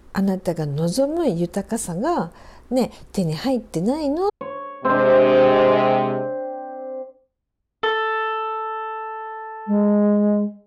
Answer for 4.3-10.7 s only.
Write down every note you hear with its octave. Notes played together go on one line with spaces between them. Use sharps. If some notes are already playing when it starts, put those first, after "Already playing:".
C#5
C3 G#3 C4 D4
A4
G#3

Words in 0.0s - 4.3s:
あなたが望む豊かさが、ね、手に入ってないの？